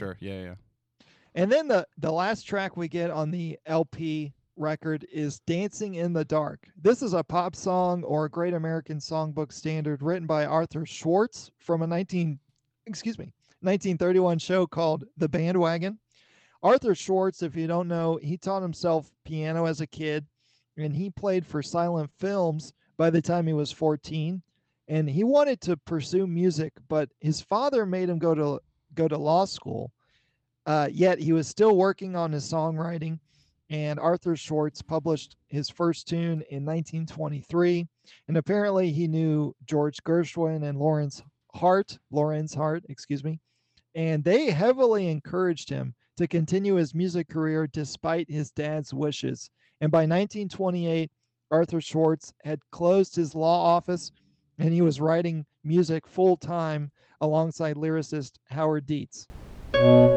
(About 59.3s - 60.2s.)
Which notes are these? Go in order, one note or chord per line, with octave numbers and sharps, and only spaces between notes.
B2 C#5